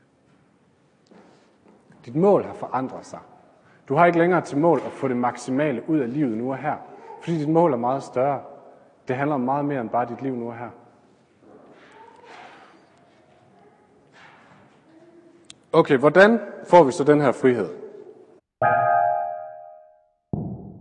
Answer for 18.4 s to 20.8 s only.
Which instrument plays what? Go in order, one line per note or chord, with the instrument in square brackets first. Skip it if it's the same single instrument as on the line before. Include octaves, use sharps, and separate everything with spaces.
[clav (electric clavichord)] D#5 F5 G5 G#5